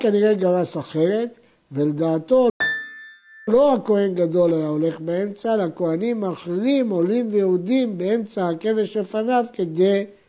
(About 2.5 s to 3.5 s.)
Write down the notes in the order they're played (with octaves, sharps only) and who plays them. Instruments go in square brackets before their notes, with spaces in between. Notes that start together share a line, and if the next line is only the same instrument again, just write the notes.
[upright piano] A6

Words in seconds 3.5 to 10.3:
לא הכהן גדול היה הולך באמצע, אלא הכהנים האחרים עולים ויורדים באמצע הכבש לפניו כדי